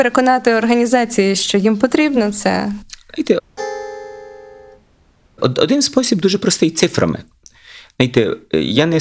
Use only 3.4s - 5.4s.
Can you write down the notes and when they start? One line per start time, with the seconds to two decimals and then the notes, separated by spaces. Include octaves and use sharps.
3.58 C4 G#4 A4